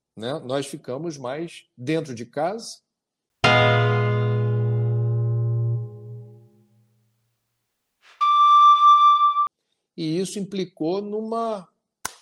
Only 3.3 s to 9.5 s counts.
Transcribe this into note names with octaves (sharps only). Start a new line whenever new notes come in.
A#2 G#3 B3 F5
D6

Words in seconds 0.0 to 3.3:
Né? Nós ficamos mais dentro de casa